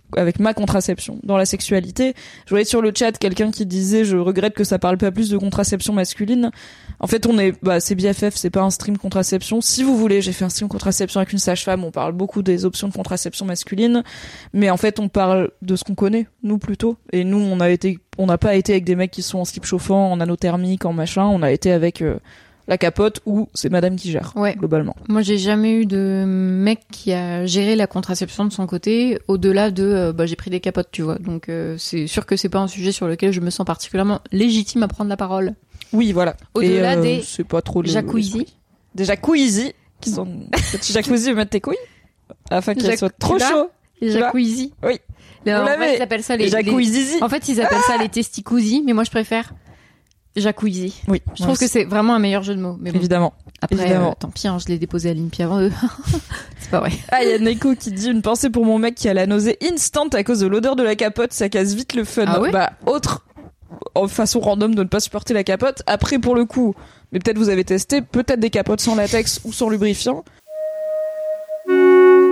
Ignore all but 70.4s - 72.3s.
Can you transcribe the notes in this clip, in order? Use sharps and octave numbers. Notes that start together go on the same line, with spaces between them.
D#5
C#4 F#4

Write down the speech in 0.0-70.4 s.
avec ma contraception dans la sexualité. Je voyais sur le chat quelqu'un qui disait je regrette que ça parle pas plus de contraception masculine. En fait, on est bah c'est BFF, c'est pas un stream contraception. Si vous voulez, j'ai fait un stream contraception avec une sage-femme, on parle beaucoup des options de contraception masculine, mais en fait, on parle de ce qu'on connaît nous plutôt et nous on a été on n'a pas été avec des mecs qui sont en slip chauffant, en anothermique, en machin, on a été avec euh, la capote ou c'est madame qui gère Ouais. globalement. Moi, j'ai jamais eu de mec qui a géré la contraception de son côté, au-delà de euh, bah, j'ai pris des capotes, tu vois. Donc, euh, c'est sûr que c'est pas un sujet sur lequel je me sens particulièrement légitime à prendre la parole. Oui, voilà. Au-delà euh, des c'est pas trop le- Jacuzzi. Des jacuzzi qui sont petits jacuzzi où mettre tes couilles afin Jac- soient trop chauds. Les jacuzzi. Oui. En fait, ils appellent ça les, Les jacuzzi. les- En fait, ils appellent ça les testicousi, mais moi, je préfère jacuzzi. Oui. Je trouve que c'est vraiment un meilleur jeu de mots. Mais bon, évidemment. après, évidemment. euh, tant pis, hein, je l'ai déposé à l'INPI avant eux. c'est pas vrai. Ah, il y a Neko qui dit une pensée pour mon mec qui a la nausée instant à cause de l'odeur de la capote, ça casse vite le fun. Ah ouais bah, autre en façon random de ne pas supporter la capote. Après, pour le coup, mais peut-être vous avez testé, peut-être des capotes sans latex ou sans lubrifiant,